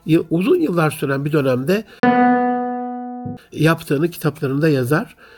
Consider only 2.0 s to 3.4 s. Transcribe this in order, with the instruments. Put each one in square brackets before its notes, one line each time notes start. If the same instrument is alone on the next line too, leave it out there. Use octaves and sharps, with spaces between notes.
[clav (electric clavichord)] B3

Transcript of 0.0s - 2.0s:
uzun yıllar süren bir dönemde